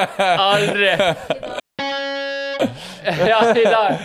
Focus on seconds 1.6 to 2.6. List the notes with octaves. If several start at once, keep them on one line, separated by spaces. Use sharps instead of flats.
C#5 G#5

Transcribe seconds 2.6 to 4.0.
Ja, i dag.